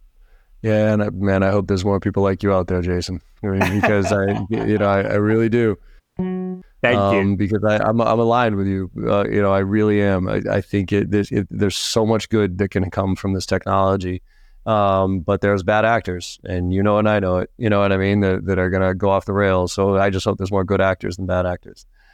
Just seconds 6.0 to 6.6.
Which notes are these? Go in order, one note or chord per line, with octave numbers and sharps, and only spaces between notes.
F#3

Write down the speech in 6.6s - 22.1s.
Thank um, you. Because I, am I'm, I'm aligned with you. Uh, you know, I really am. I, I think it, it, there's so much good that can come from this technology. Um, but there's bad actors, and you know, and I know it. You know what I mean? That, that are going to go off the rails. So I just hope there's more good actors than bad actors.